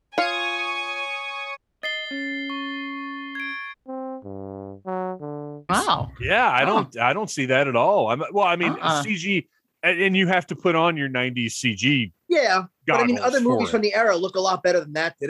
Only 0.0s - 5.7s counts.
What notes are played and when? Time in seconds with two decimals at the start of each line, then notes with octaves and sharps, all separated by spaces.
0.18 F4 C#5 F5 G#5 C#6 D#6
1.83 D#5 A6 C7 G7
2.11 C#4
2.50 C#6
3.35 G#6 D7
3.88 C4
4.24 G2
4.86 F#3
5.21 D3